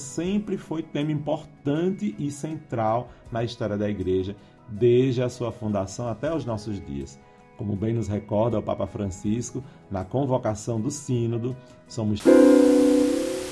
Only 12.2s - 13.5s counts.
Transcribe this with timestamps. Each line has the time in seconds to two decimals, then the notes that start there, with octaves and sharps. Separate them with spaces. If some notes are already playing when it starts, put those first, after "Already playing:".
12.25 C4 D4 E4 F#4 B4 C5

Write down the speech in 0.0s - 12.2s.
sempre foi tema importante e central na história da Igreja, desde a sua fundação até os nossos dias. Como bem nos recorda o Papa Francisco, na convocação do Sínodo, somos